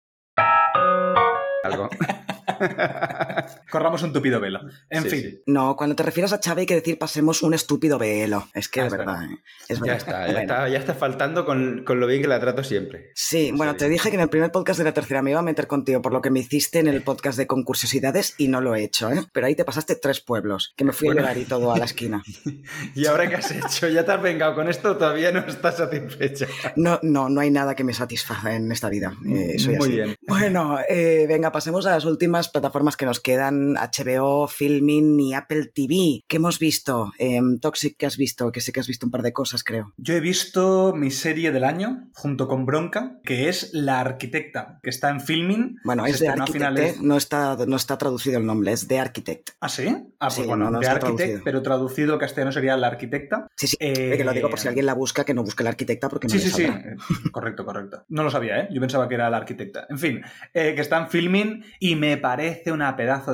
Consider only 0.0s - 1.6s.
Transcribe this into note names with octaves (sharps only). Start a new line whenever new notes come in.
E5 G5 G#5 A#5 E6
F#3 C5 C#5 D#6
A#4 F5 F#5 C#6 D6
C#5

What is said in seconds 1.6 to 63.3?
algo. Corramos un tupido velo. En Sí, fin. sí. No, cuando te refieres a Chávez hay que decir pasemos un estúpido velo. Es que Ah, es es verdad. ¿eh? Es Ya está, ya, Bueno. está, ya está faltando con, con lo bien que la trato siempre. Sí, bueno, Sí. te dije que en el primer podcast de la tercera me iba a meter contigo por lo que me hiciste en el podcast de concursiosidades y no lo he hecho, ¿eh? Pero ahí te pasaste tres pueblos, que me fui Bueno. a llorar y todo a la esquina. ¿Y ahora qué has hecho? ¿Ya te has vengado con esto? Todavía no estás satisfecha. No, no, no hay nada que me satisfaga en esta vida. Eh, soy Muy así. bien. Bueno, eh, venga, pasemos a las últimas plataformas que nos quedan, HBO, Filmin y Apple TV. ¿Qué hemos visto? Eh, Toxic, ¿qué has visto? Que sé que has visto un par de cosas, creo. Yo he visto mi serie del año, junto con Bronca, que es La Arquitecta, que está en filming. Bueno, es de estrenó a Architect, finales- ¿eh? no, está, no está traducido el nombre, es de Architect. ¿Ah, sí? Ah, pues Sí, bueno, no, no está Architect, traducido. pero traducido al castellano sería La Arquitecta. Sí, sí, Eh, que lo digo por si alguien la busca, que no busque la arquitecta porque no Sí, sí, sí. saldrá. Eh, Correcto, correcto. No lo sabía, ¿eh? Yo pensaba que era la arquitecta. En fin, eh, que está en filming y me parece una pedazo